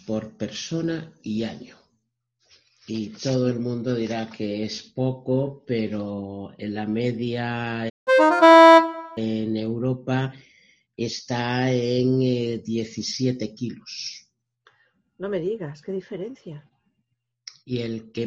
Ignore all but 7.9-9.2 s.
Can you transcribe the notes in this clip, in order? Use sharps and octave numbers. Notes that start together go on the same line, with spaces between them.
C5
D#4
F4
E4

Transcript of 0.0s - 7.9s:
por persona y año. Y todo el mundo dirá que es poco, pero en la media